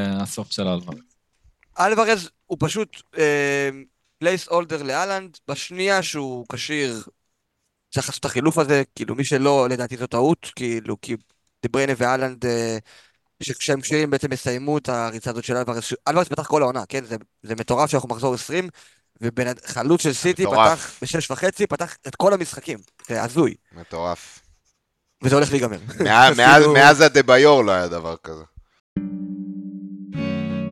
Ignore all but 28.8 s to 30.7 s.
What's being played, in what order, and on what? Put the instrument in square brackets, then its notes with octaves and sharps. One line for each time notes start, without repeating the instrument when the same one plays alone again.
[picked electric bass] F#3 G3 D4
[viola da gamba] F#2 C#4 [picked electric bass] D#3 A3